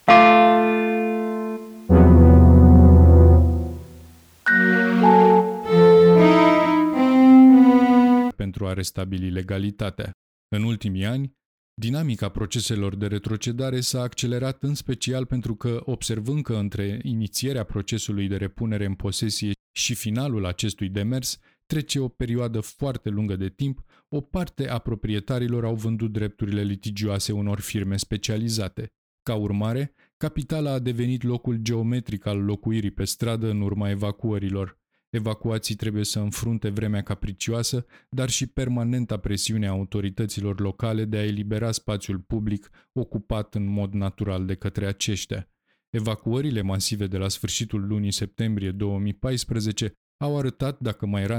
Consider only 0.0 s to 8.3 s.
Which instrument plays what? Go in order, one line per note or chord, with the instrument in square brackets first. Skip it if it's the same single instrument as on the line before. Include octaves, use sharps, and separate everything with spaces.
[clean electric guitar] A3 F4 [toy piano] F5 D6
[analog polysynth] E2 C3 F3 F#3 B3
[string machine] F#3 A#3 [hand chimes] F#6 G6 A#6
[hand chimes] A4 G#5 A5
[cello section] F3 A4
D#4 E4
C4
B3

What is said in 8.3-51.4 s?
pentru a restabili legalitatea. În ultimii ani, Dinamica proceselor de retrocedare s-a accelerat în special pentru că, observând că între inițierea procesului de repunere în posesie și finalul acestui demers trece o perioadă foarte lungă de timp, o parte a proprietarilor au vândut drepturile litigioase unor firme specializate. Ca urmare, capitala a devenit locul geometric al locuirii pe stradă în urma evacuărilor. Evacuații trebuie să înfrunte vremea capricioasă, dar și permanenta presiune a autorităților locale de a elibera spațiul public ocupat în mod natural de către aceștia. Evacuările masive de la sfârșitul lunii septembrie 2014 au arătat, dacă mai era